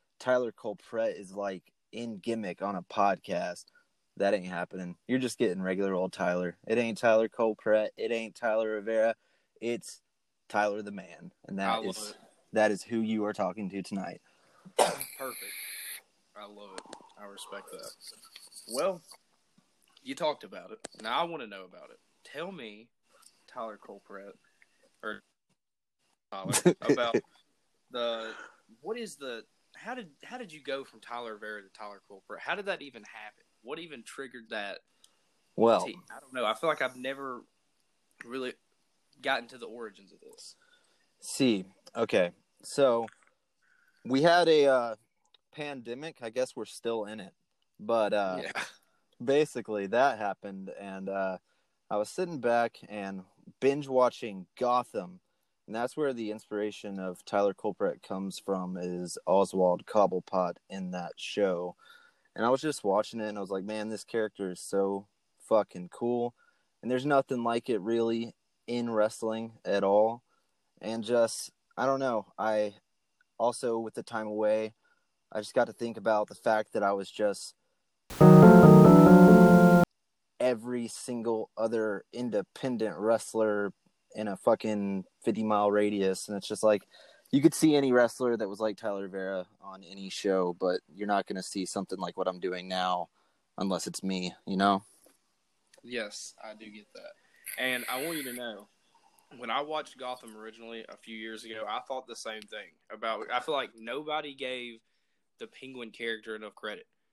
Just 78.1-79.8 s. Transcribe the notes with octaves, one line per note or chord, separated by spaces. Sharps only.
D#3 F#3
F3 A3
D#3 F#3
E3 D4
F3 F#3
A3
F#3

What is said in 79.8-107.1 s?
every single other independent wrestler in a fucking 50 mile radius and it's just like you could see any wrestler that was like Tyler Vera on any show, but you're not going to see something like what I'm doing now unless it's me, you know? Yes, I do get that. And I want you to know, when I watched Gotham originally a few years ago, I thought the same thing about. I feel like nobody gave the Penguin character enough credit.